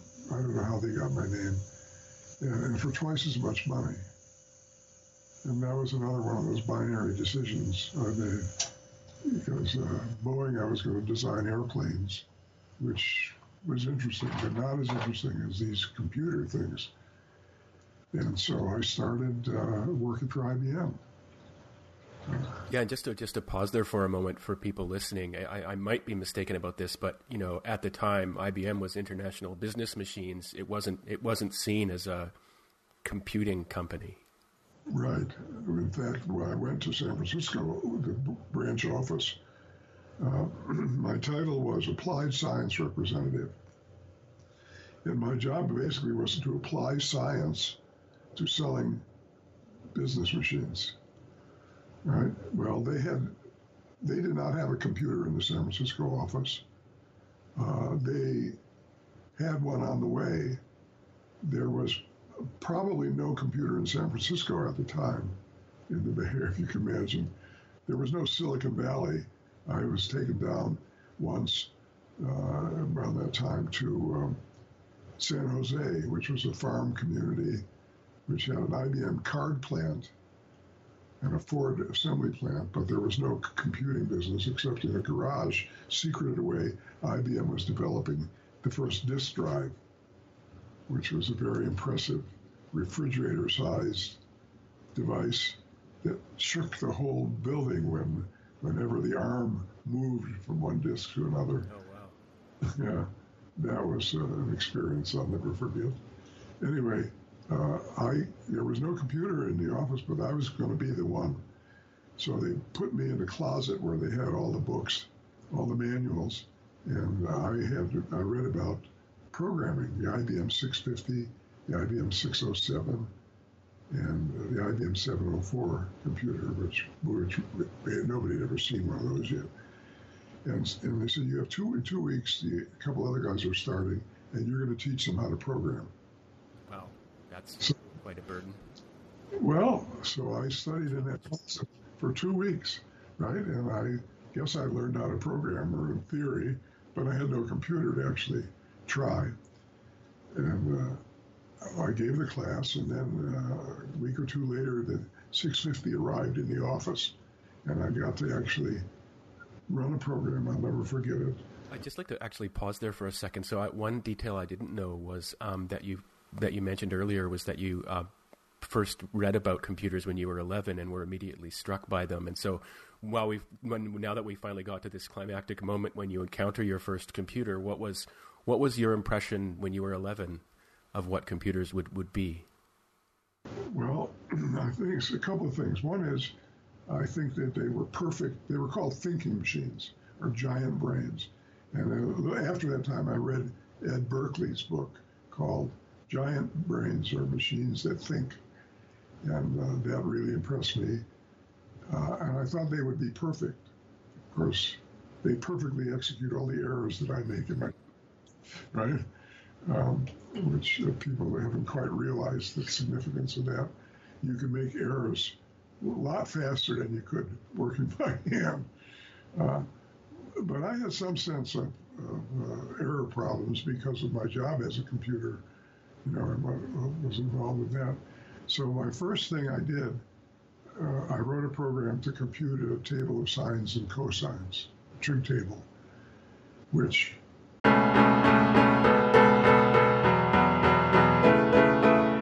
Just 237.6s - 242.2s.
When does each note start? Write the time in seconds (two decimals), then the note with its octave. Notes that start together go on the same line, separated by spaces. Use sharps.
237.64 C#2 B2 A3 C#4
237.94 C#2 B2 A3 C#4
238.24 C#2 B2 A3 C#4
238.54 C#2 B2 A3 C#4
238.84 C#2 B2 B3 A4
239.14 C#2 B2 B3 A4
239.43 C#2 B2 B3 A4
239.74 C#2 B2 B3 A4
240.03 E2 B2 F#3
240.33 E2 B2 F#3
240.63 E2 B2 F#3
240.93 E2 B2 F#3
241.23 C#3 A3 E4 B4
241.53 C#3 A3 E4 B4
241.82 C#3 A3 E4 B4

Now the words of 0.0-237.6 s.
I don't know how they got my name, and, and for twice as much money. And that was another one of those binary decisions I made because uh, Boeing, I was going to design airplanes, which was interesting, but not as interesting as these computer things. And so I started uh, working for IBM. Yeah, and just to just to pause there for a moment for people listening, I, I might be mistaken about this, but you know, at the time, IBM was International Business Machines. It wasn't it wasn't seen as a computing company. Right. In fact, when I went to San Francisco, the branch office, uh, my title was Applied Science Representative. And my job basically was to apply science to selling business machines. Right? Well, they had, they did not have a computer in the San Francisco office. Uh, they had one on the way. There was probably no computer in San Francisco at the time in the Bay Area, if you can imagine. There was no Silicon Valley I was taken down once uh, around that time to um, San Jose, which was a farm community which had an IBM card plant and a Ford assembly plant, but there was no computing business except in a garage, secreted away. IBM was developing the first disk drive, which was a very impressive refrigerator sized device that shook the whole building when whenever the arm moved from one disc to another. Oh, wow. yeah, that was uh, an experience I'll never forget. Anyway, uh, I there was no computer in the office, but I was going to be the one. So they put me in a closet where they had all the books, all the manuals, and I had I read about programming, the IBM 650, the IBM 607, and the IBM 704 computer, which, which nobody had ever seen one of those yet. And, and they said, you have two in two weeks, the, a couple other guys are starting, and you're going to teach them how to program. Wow, that's quite a burden. Well, so I studied in that class for two weeks, right? And I guess I learned how to program or in theory, but I had no computer to actually try. And uh, I gave the class, and then uh, a week or two later, the 650 arrived in the office, and I got to actually run a program. I'll never forget it. I'd just like to actually pause there for a second. So, I, one detail I didn't know was um, that you that you mentioned earlier was that you uh, first read about computers when you were 11 and were immediately struck by them. And so, while we now that we finally got to this climactic moment when you encounter your first computer, what was what was your impression when you were 11 of what computers would, would be? Well, I think it's a couple of things. One is I think that they were perfect. They were called thinking machines or giant brains. And uh, after that time, I read Ed Berkeley's book called Giant Brains or Machines That Think. And uh, that really impressed me. Uh, and I thought they would be perfect. Of course, they perfectly execute all the errors that I make in my, right? Um, which uh, people haven't quite realized the significance of that. You can make errors a lot faster than you could working by hand. Uh, but I had some sense of, of uh, error problems because of my job as a computer, you know, and what was involved with that. So my first thing I did, uh, I wrote a program to compute a table of sines and cosines, trig table, which